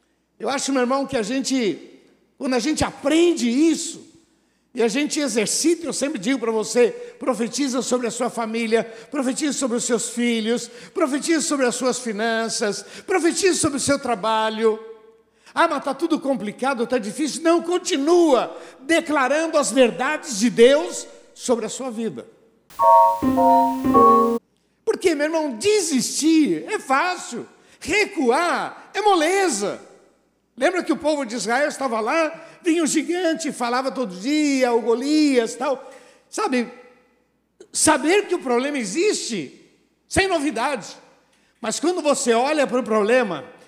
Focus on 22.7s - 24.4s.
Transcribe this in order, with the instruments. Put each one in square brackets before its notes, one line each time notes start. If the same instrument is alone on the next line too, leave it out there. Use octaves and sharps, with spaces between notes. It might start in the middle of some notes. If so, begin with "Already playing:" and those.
[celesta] C#5 E5 A#5 C#6
[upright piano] C4
[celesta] C5 F5 A#5
[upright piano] C4
[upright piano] A#3 [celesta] G#4 C#5 G5 C#6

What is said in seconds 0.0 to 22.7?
Eu acho, meu irmão, que a gente, quando a gente aprende isso, e a gente exercita, eu sempre digo para você: profetiza sobre a sua família, profetiza sobre os seus filhos, profetiza sobre as suas finanças, profetiza sobre o seu trabalho. Ah, mas está tudo complicado, está difícil. Não, continua declarando as verdades de Deus sobre a sua vida.